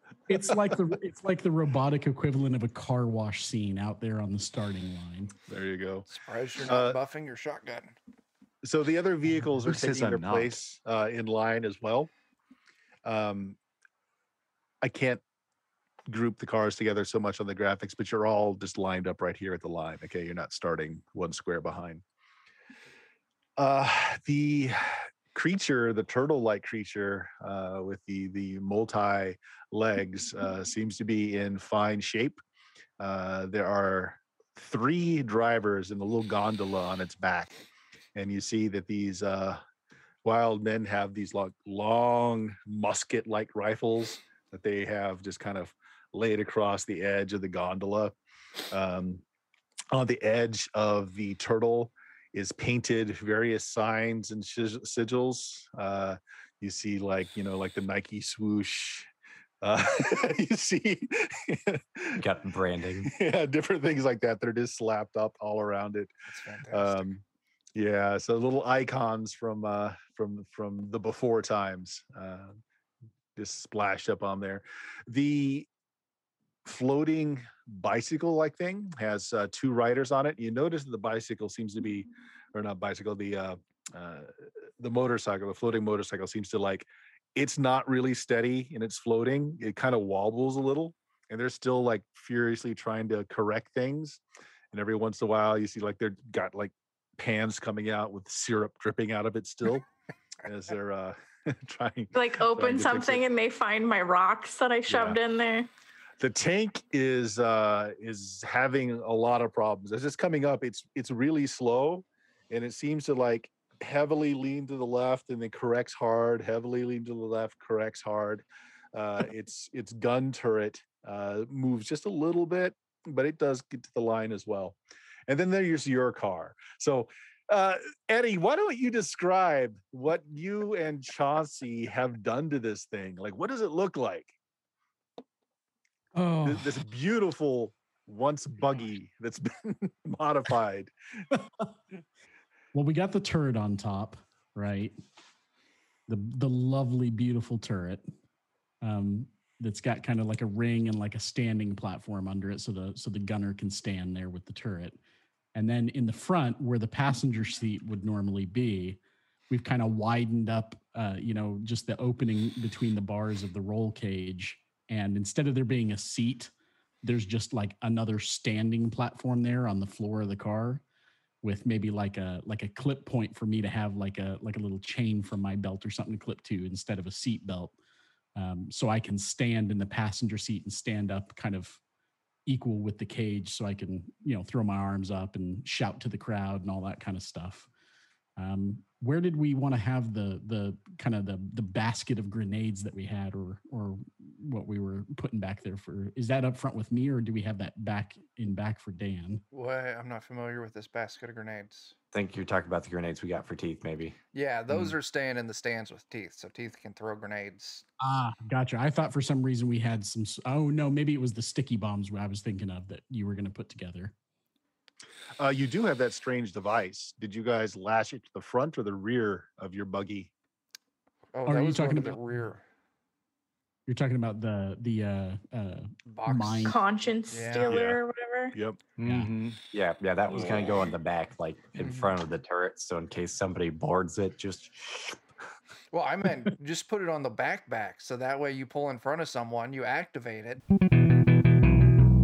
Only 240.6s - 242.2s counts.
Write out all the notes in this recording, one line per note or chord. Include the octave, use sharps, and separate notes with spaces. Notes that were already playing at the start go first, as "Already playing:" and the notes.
G3
F#3
B2 E3
B2
B2 E3
B2 E3
B1 E3
B2
B1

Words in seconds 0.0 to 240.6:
It's like the it's like the robotic equivalent of a car wash scene out there on the starting line. there you go Surprised you're not Uh, buffing your shotgun. so the other vehicles Who are says taking their not? place uh, in line as well um, i can't group the cars together so much on the graphics but you're all just lined up right here at the line okay you're not starting one square behind uh, the creature the turtle like creature uh, with the the multi legs uh, seems to be in fine shape uh, there are three drivers in the little gondola on its back and you see that these uh, wild men have these long, long musket-like rifles that they have just kind of laid across the edge of the gondola. Um, on the edge of the turtle is painted various signs and sig- sigils. Uh, you see, like you know, like the Nike swoosh. Uh, you see, Got branding. yeah, different things like that They're just slapped up all around it. That's fantastic. Um, yeah, so little icons from uh, from from the before times, uh, just splashed up on there. The floating bicycle like thing has uh, two riders on it. You notice that the bicycle seems to be, or not bicycle, the uh, uh, the motorcycle, the floating motorcycle seems to like it's not really steady and it's floating. It kind of wobbles a little, and they're still like furiously trying to correct things. And every once in a while, you see like they're got like pans coming out with syrup dripping out of it still as they're uh, trying. Like Trying to open fix something and they find my rocks that I shoved in there. The tank is uh is having a lot of problems. As it's coming up it's it's really slow and it seems to like heavily lean to the left and then corrects hard heavily lean to the left corrects hard. Uh its its gun turret uh moves just a little bit but it does get to the line as well. And then there's your car. So uh eddie why don't you describe what you and chauncey have done to this thing? Like what does it look like Oh, th- this beautiful once buggy that's been modified. well, we got the turret on top, right? The the lovely, beautiful turret. Um, that's got kind of like a ring and like a standing platform under it, so the so the gunner can stand there with the turret. And then in the front, where the passenger seat would normally be, we've kind of widened up, uh, you know, just the opening between the bars of the roll cage. And instead of there being a seat, there's just like another standing platform there on the floor of the car with maybe like a like a clip point for me to have like a like a little chain from my belt or something to clip to instead of a seat belt. Um, so i can stand in the passenger seat and stand up kind of equal with the cage so i can you know throw my arms up and shout to the crowd and all that kind of stuff um, where did we want to have the the kind of the the basket of grenades that we had or or what we were putting back there for is that up front with me or do we have that back in back for dan What? I'm not familiar with this basket of grenades. I think you're talking about the grenades we got for teeth, maybe. Yeah, those Hmm. are staying in the stands with teeth, so teeth can throw grenades. ah gotcha i thought for some reason we had some oh no maybe it was the sticky bombs i was thinking of that you were going to put together Uh, you do have that strange device. Did you guys lash it to the front or the rear of your buggy? Oh, Are you talking to the about- rear you're talking about the the uh uh box. Mine. Conscience Yeah. stealer Yeah. or whatever. Yep. Yeah. Mhm. Yeah, yeah, that was gonna go in the back, like in Mhm. front of the turret. So in case somebody boards it, just Well, I meant just put it on the back back, so that way you pull in front of someone, you activate it.